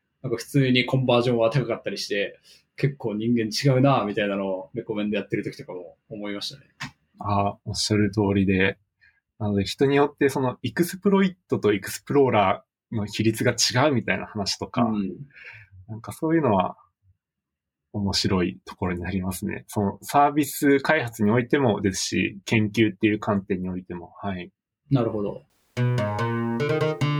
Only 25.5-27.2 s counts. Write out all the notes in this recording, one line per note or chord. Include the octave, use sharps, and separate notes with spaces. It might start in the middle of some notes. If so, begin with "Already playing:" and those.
B2
G#2
A#2
D3
D#3
D#3
D3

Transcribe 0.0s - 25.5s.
なんか普通にコンバージョンは高かったりして、結構人間違うなみたいなのをレコメンドやってる時とかも思いましたね。ああ、おっしゃる通りで。なので人によってその exploit と explore の比率が違うみたいな話とか、うん。なんかそういうのは面白いところになりますね。そのサービス開発においてもですし、研究っていう観点においても、はい。なるほど。